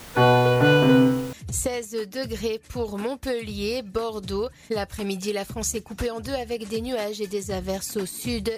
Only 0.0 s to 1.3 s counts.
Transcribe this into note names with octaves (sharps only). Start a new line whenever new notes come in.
B2 B4
D3 B4
C3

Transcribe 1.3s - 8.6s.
16 degrés pour Montpellier, Bordeaux. L'après-midi, la France est coupée en deux avec des nuages et des averses au sud